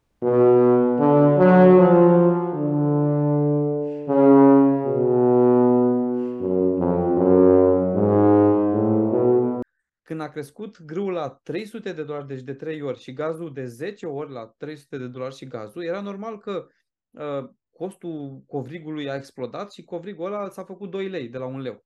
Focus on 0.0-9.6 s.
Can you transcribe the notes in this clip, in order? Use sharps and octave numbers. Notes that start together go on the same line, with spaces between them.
B2
D3
F#3
F3
D3
C#3
B2
F#2
F2
F#2
G#2
A2
B2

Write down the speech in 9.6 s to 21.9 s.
Când a crescut grâul la 300 de dolari, deci de 3 ori, și gazul de 10 ori la 300 de dolari și gazul, era normal că uh, costul covrigului a explodat și covrigul ăla s-a făcut 2 lei de la 1 leu.